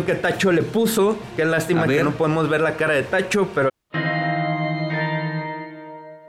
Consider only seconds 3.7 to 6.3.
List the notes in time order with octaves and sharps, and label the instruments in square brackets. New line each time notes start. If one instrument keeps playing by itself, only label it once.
[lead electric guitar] D#3 E3 [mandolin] C4 D#4 F5 [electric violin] D#5 C7
[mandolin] D#4 A#4 A5